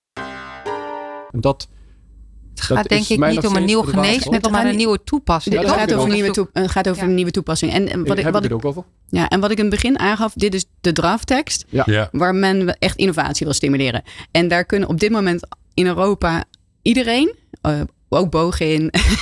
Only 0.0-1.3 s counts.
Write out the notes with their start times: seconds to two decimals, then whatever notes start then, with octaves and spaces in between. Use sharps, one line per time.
0.17 C2 C6 G6
0.66 D4 G#4 A#4 G5 A#5 B5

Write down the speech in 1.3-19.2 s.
En dat, Het gaat Dat denk is ik mij niet nog om een steeds nieuw geneesmiddel, maar een nieuwe toepassing. Ja, het gaat over, een ook. nieuwe toe- het gaat over Ja. een nieuwe toepassing. En, en wat, wat ik, heb wat, ik het ook over. ja, en wat ik in het begin aangaf, dit is de drafttekst. Ja. waar men echt innovatie wil stimuleren. En daar kunnen op dit moment in Europa iedereen, eh, ook Bogin,